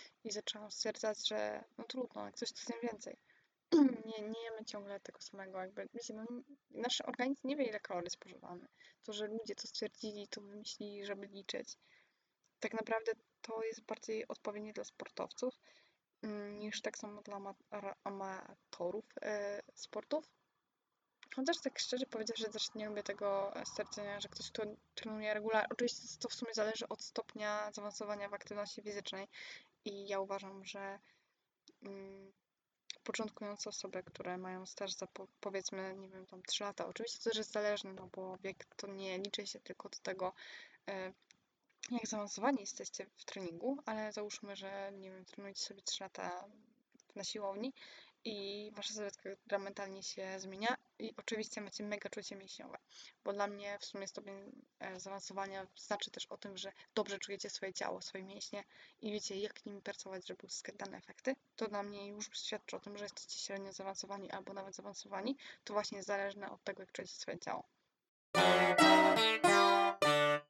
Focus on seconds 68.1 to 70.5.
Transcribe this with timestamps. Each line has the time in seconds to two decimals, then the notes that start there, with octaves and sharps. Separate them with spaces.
68.35 F2 F#3 D5
68.78 F#2 D#4 E5
69.16 A3
69.44 G3 F4
70.02 D3 D5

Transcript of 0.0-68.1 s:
i zaczęłam stwierdzać, że no trudno, jak coś to zjem więcej. nie, nie jemy ciągle tego samego, jakby, wiecie, no, nasz organizm nie wie, ile kalorii spożywamy. To, że ludzie to stwierdzili, to wymyślili, żeby liczyć. Tak naprawdę to jest bardziej odpowiednie dla sportowców, niż tak samo dla amatorów e, sportów. Chociaż tak szczerze powiedziawszy, że też nie lubię tego stwierdzenia, że ktoś, kto trenuje regularnie, oczywiście to w sumie zależy od stopnia zaawansowania w aktywności fizycznej i ja uważam, że mm, początkujące osoby, które mają staż za powiedzmy, nie wiem, tam 3 lata, oczywiście to też jest zależne, no bo wiek to nie liczy się tylko do tego, e, jak zaawansowani jesteście w treningu, ale załóżmy, że nie wiem, trenujecie sobie 3 lata na siłowni i wasza sylwetka mentalnie się zmienia i oczywiście macie mega czucie mięśniowe, bo dla mnie w sumie stopień e, zaawansowania znaczy też o tym, że dobrze czujecie swoje ciało, swoje mięśnie i wiecie jak nimi pracować, żeby uzyskać dane efekty. To dla mnie już świadczy o tym, że jesteście średnio zaawansowani albo nawet zaawansowani. To właśnie jest zależne od tego, jak czujecie swoje ciało